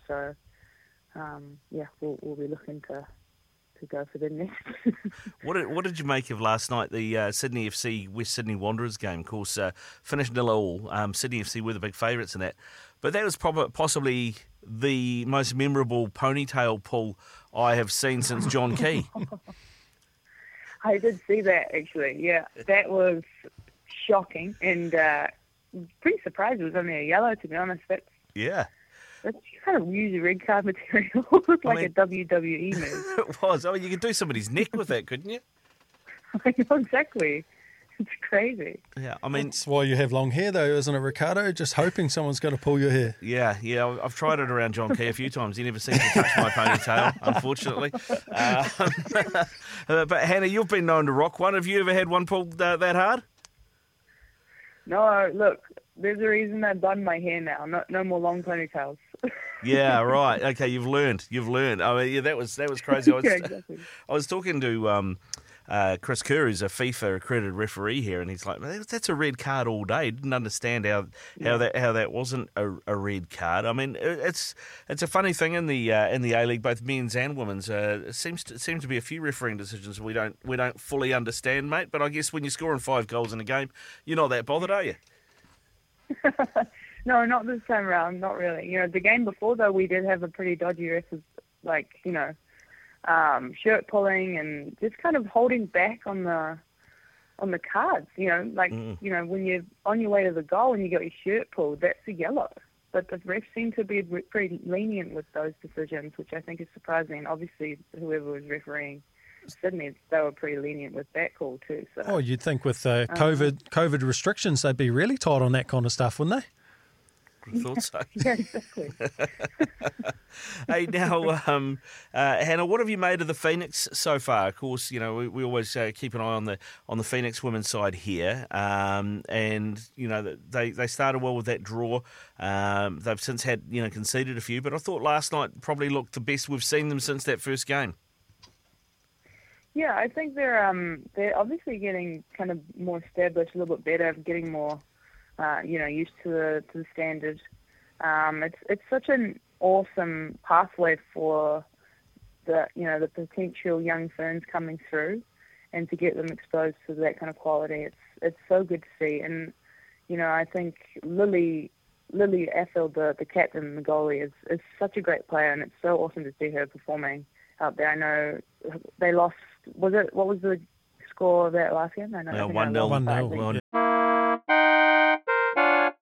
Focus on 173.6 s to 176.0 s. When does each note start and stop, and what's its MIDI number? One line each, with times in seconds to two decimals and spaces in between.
173.74 174.34 58
173.74 174.34 64
174.49 175.14 63
174.49 175.14 78
174.49 175.14 79
174.49 175.14 84
175.28 175.52 70
175.28 175.52 72
175.56 175.87 62
175.56 175.87 65
175.56 175.87 73
175.56 175.87 77
175.56 175.87 78
175.56 175.87 80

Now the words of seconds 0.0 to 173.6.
So um, yeah, we'll, we'll be looking to to go for the next. What did, what did you make of last night, the uh, Sydney FC West Sydney Wanderers game? Of course, uh, finished nil all. Um, Sydney FC were the big favourites in that. But that was prob- possibly the most memorable ponytail pull I have seen since John Key. I did see that actually. Yeah, that was shocking and uh, pretty surprised. It was only a yellow, to be honest. That's yeah, that's kind of usually red card material. It's like mean- a WWE move. it was. I mean, you could do somebody's neck with that, couldn't you? I know exactly. It's crazy. Yeah, I mean, That's why you have long hair, though, isn't it, Ricardo? Just hoping someone's going to pull your hair. Yeah, yeah, I've- I've tried it around John Key a few times. He never seems to touch my ponytail, unfortunately. Um, uh, but Hannah, you've been known to rock one. Have you ever had one pulled uh, that hard? No, look, there's a reason I've done my hair now. No, no more long ponytails. Yeah, right. Okay, you've learned. You've learned. I mean, yeah, that was that was crazy. I was, yeah, exactly. I was talking to um, uh, Chris Kerr, who's a FIFA accredited referee here, and he's like, "That's a red card all day." Didn't understand how how that how that wasn't a, a red card. I mean, it's it's a funny thing in the uh, in the A League, both men's and women's. Uh, it seems to seem to be a few refereeing decisions we don't we don't fully understand, mate. But I guess when you're scoring five goals in a game, you're not that bothered, are you? No, not this time around. Not really. You know, the game before though, we did have a pretty dodgy ref, like you know, um, shirt pulling and just kind of holding back on the on the cards. You know, like you know when you're on your way to the goal and you got your shirt pulled, that's a yellow. But the refs seem to be pretty lenient with those decisions, which I think is surprising. Obviously, whoever was refereeing Sydney, they were pretty lenient with that call too. So. Oh, you'd think with uh, COVID COVID restrictions, they'd be really tight on that kind of stuff, wouldn't they? I thought so. Yeah, exactly. hey, now, um, uh, Hannah, what have you made of the Phoenix so far? Of course, you know we, we always uh, keep an eye on the on the Phoenix women's side here, um, and you know they they started well with that draw. Um, they've since had you know conceded a few, but I thought last night probably looked the best we've seen them since that first game. Yeah, I think they're um they're obviously getting kind of more established, a little bit better, getting more uh, you know used to the to the standard. Um, it's it's such an awesome pathway for the you know the potential young ferns coming through, and to get them exposed to that kind of quality. It's it's so good to see, and you know I think Lily Lily Alfeld, the the captain, the goalie, is is such a great player, and it's so awesome to see her performing out there. I know they lost. Was it what was the score of that last game? I know I Uh, think one they 0 lost, but I 1-0, think- one yeah.